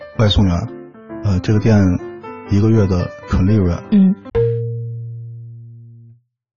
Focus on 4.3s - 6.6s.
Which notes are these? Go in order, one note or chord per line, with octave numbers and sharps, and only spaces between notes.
A#2 A#4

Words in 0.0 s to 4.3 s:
外送员，呃，这个店一个月的纯利润，嗯，